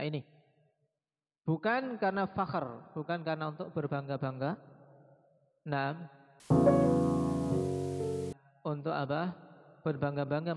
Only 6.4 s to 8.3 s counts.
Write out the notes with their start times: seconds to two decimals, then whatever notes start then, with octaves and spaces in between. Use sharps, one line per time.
6.50 E2 C#3 F#3 A4
6.66 C#5
6.83 B4
7.50 F#2 C#3 F#3
8.00 A4